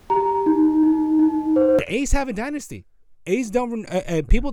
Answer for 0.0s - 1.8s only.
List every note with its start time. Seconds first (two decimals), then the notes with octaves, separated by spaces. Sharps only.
0.10 G4 A#5
0.46 D#4
0.83 D#4
1.19 D#4
1.56 C5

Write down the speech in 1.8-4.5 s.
The A's have a dynasty. A's don't. Uh, uh, people.